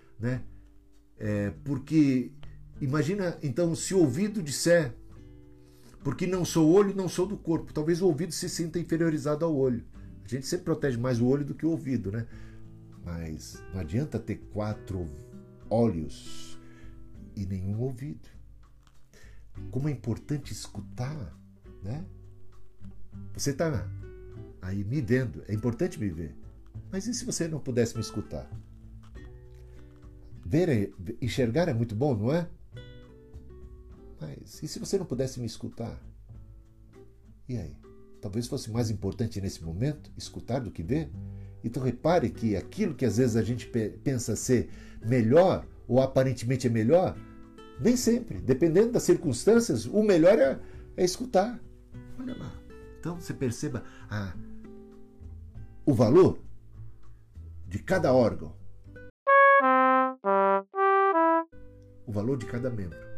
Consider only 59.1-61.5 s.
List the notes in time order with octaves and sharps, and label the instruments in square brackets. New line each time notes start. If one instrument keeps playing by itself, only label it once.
[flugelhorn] C#5
C4
G3
G4
E4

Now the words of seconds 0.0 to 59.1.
né? É, porque imagina então se o ouvido disser porque não sou olho, não sou do corpo. Talvez o ouvido se sinta inferiorizado ao olho. A gente sempre protege mais o olho do que o ouvido, né? Mas não adianta ter quatro olhos e nenhum ouvido. Como é importante escutar, né? Você está aí me vendo, é importante me ver. Mas e se você não pudesse me escutar? Ver, é, enxergar é muito bom, não é? Mas e se você não pudesse me escutar? E aí? Talvez fosse mais importante nesse momento escutar do que ver? Então repare que aquilo que às vezes a gente pensa ser melhor ou aparentemente é melhor, nem sempre, dependendo das circunstâncias, o melhor é, é escutar. Olha lá. Então você perceba a, o valor de cada órgão,